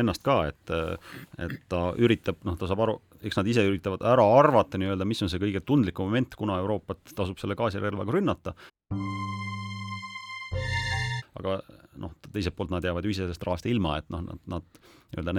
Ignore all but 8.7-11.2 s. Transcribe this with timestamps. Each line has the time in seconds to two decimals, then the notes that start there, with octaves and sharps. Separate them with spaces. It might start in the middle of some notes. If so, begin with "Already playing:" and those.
8.91 G#2 G3 D4 C6
10.52 F1 F#2 B2 C5 A#5 A6 C7
10.91 B2 G5 G#6